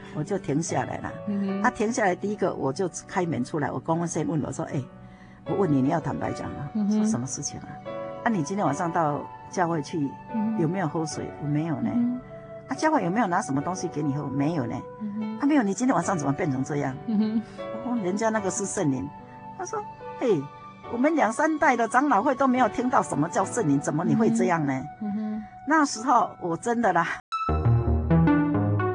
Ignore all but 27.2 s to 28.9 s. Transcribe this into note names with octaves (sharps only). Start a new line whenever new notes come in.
E6
D#2
A#2
D#2
E3
D4
G#2
F#4